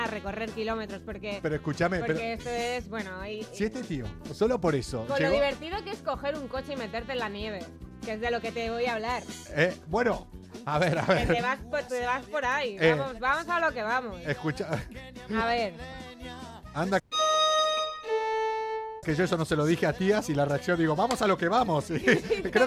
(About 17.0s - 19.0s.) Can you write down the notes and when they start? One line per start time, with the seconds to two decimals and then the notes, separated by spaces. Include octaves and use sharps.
17.13 D#5 D#6
18.04 A4